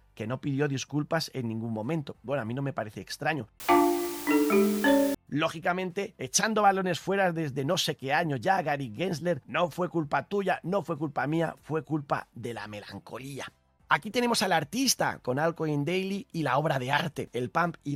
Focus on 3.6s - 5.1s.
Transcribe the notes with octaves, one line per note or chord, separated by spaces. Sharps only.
D4 F4 F5 G5 A5 D6
D4 D#4 A4
G#3 G4
C#4 C#5 D5